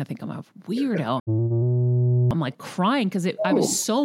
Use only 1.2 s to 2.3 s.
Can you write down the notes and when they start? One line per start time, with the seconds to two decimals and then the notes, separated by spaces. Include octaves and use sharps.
1.27 A2
1.39 A#2
1.50 A#2
1.62 B2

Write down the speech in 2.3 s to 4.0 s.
I'm like crying because I was oh. so